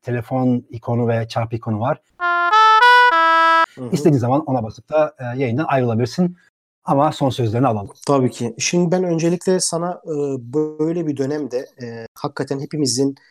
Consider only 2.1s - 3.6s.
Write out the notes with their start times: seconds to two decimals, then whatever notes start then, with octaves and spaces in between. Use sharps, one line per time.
2.21 F4
2.51 A4
2.81 B4
3.12 E4